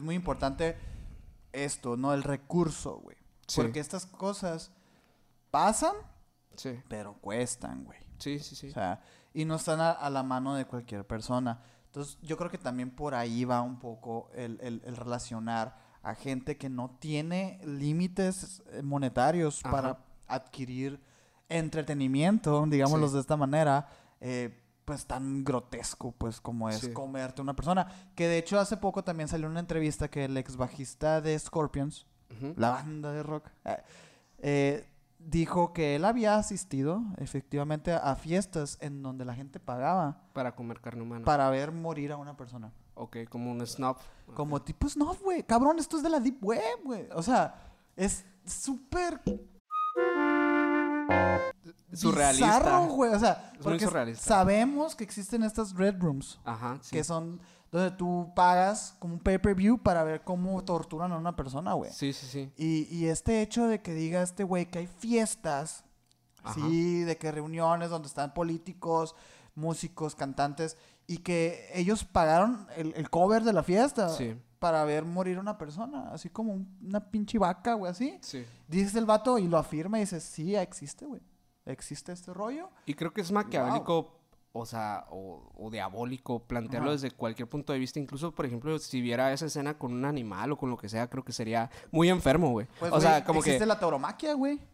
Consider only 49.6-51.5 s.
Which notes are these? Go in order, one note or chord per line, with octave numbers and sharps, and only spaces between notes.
D#6
F4 F#4 B4
D4
F#2 F4 C5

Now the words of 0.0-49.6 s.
es muy importante esto, ¿no? El recurso, güey. Sí. Porque estas cosas pasan, Sí, pero cuestan, güey. sí, sí, sí. O sea, y no están a, a la mano de cualquier persona. Entonces, yo creo que también por ahí va un poco el, el- el relacionar a gente que no tiene límites eh, monetarios Ajá. para adquirir entretenimiento, digámoslo Sí. de esta manera, eh, pues tan grotesco, pues como es Sí. comerte a una persona. Que de hecho hace poco también salió una entrevista que el ex bajista de Scorpions, la banda de rock, eh, eh, dijo que él había asistido efectivamente a fiestas en donde la gente pagaba Para comer carne humana. para ver morir a una persona. Ok, como un snob. Como tipo, no, güey, cabrón, esto es de la Deep Web, güey. O sea, es súper